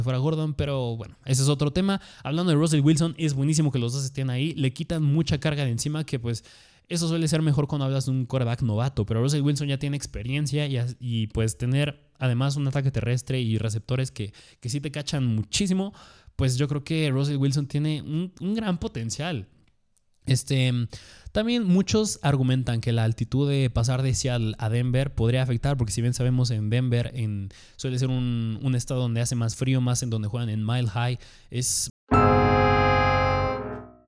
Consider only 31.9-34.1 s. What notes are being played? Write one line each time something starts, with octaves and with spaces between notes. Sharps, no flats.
F#1 B1 G#2 C4 G#4 E6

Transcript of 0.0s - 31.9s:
se fuera Gordon, pero bueno, ese es otro tema. Hablando de Russell Wilson, es buenísimo que los dos estén ahí. Le quitan mucha carga de encima que pues eso suele ser mejor cuando hablas de un quarterback novato, pero Russell Wilson ya tiene experiencia y, pues tener además un ataque terrestre y receptores que, que sí te cachan muchísimo, pues yo creo que Russell Wilson tiene un, un gran potencial. Este, también muchos argumentan que la altitud de pasar de Seattle a Denver podría afectar, porque si bien sabemos en Denver en, suele ser un, estado donde hace más frío, más en donde juegan en Mile High, es